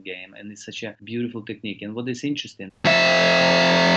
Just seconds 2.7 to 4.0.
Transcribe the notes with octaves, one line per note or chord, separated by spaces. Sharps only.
F2 E5